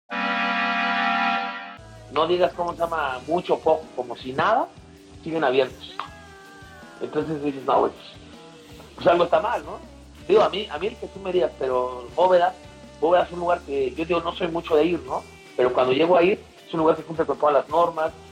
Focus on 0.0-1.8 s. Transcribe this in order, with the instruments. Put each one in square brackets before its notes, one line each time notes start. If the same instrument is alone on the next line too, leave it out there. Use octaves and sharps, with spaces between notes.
[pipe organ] G3 A#3 C4 C#4 B4